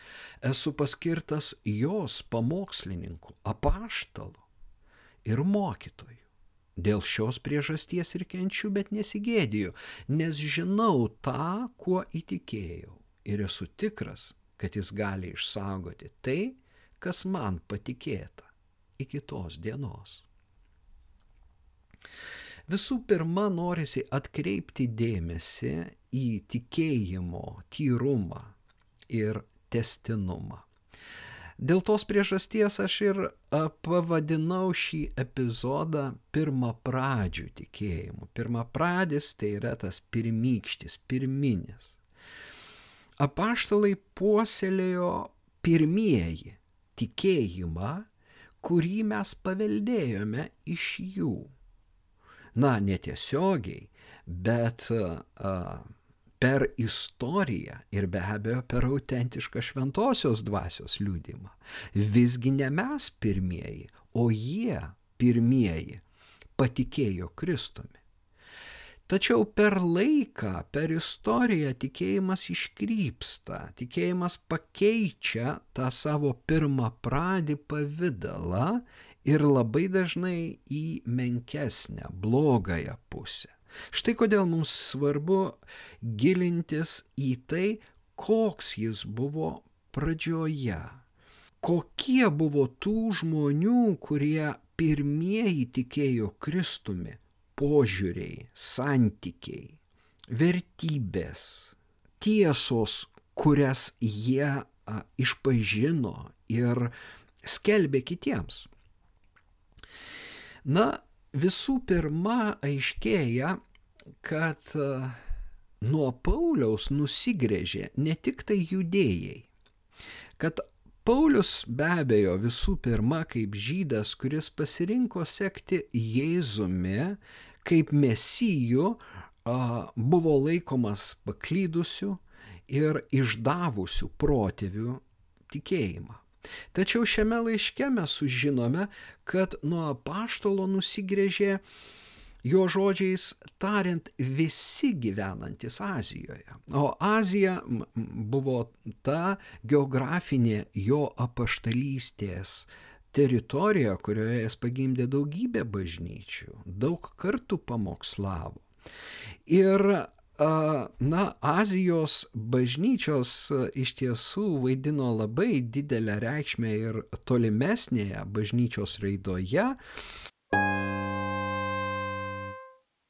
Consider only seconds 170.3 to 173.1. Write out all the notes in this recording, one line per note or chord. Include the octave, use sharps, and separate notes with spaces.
G2 C5 G#5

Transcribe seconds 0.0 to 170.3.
Esu paskirtas jos pamokslininku, apaštalu ir mokytoju. Dėl šios priežasties ir kenčiu, bet nesigėdiju, nes žinau tą, kuo įtikėjau ir esu tikras, kad jis gali išsaugoti tai, kas man patikėta iki tos dienos. Visų pirma, norisi atkreipti dėmesį į tikėjimo tyrumą ir testinumą. Dėl tos priežasties aš ir pavadinau šį epizodą pirmą pradžių tikėjimu. Pirmą pradis tai yra tas pirmykštis, pirminis. Apaštalai puoselėjo pirmieji tikėjimą, kurį mes paveldėjome iš jų. Na, netiesiogiai, bet a, per istoriją ir be abejo per autentišką šventosios dvasios liūdimą. Visgi ne mes pirmieji, o jie pirmieji patikėjo Kristumi. Tačiau per laiką, per istoriją tikėjimas iškrypsta, tikėjimas pakeičia tą savo pirmą pradį pavydalą ir labai dažnai į menkesnę, blogąją pusę. Štai kodėl mums svarbu gilintis į tai, koks jis buvo pradžioje. Kokie buvo tų žmonių, kurie pirmieji tikėjo Kristumi- požiūriai, santykiai, vertybės, tiesos, kurias jie a, išpažino ir skelbė kitiems. Na, visų pirma aiškėja, kad e, nuo Pauliaus nusigrėžė ne tik tai judėjai. kad Paulius be abejo visų pirma kaip žydas, kuris pasirinko sekti Jėzumi kaip mesijų, buvo laikomas paklydusiu ir išdavusiu protėvių tikėjimą. Tačiau šiame laiške mes sužinome, kad nuo paštolo nusigrėžė jo žodžiais tariant visi gyvenantis Azijoje. O Azija buvo ta geografinė jo apaštalystės teritorija, kurioje jis pagimdė daugybę bažnyčių, daug kartų pamokslavo. Ir na, Azijos bažnyčios iš tiesų vaidino labai didelę reikšmę ir tolimesnėje bažnyčios raidoje,